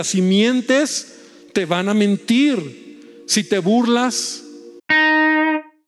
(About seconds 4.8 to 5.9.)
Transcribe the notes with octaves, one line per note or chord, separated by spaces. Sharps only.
D#4